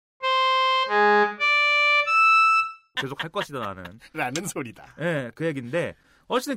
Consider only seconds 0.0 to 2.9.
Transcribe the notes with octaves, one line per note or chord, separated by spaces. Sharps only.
C5
G#3
D5
E6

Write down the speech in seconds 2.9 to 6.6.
계속 할 것이다 나는. 라는 소리다. 예, 그 얘기인데 어쨌든